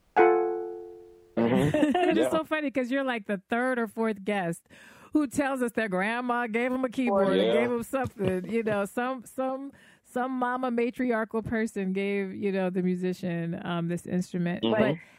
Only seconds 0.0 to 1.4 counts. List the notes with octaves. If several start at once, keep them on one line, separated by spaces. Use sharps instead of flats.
F4 A4 F#5 G#5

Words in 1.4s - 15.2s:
Mm-hmm. it's yeah. so funny because you're like the third or fourth guest who tells us their grandma gave him a keyboard yeah. and gave him something. you know, some some some mama matriarchal person gave you know the musician um, this instrument, mm-hmm. but